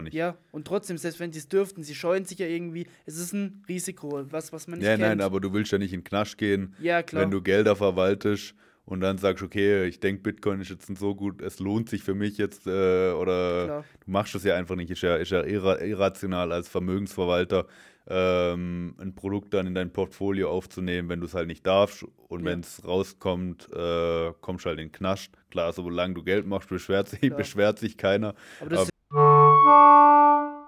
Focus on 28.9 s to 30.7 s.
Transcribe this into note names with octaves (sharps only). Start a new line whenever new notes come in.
D3 C#6
D4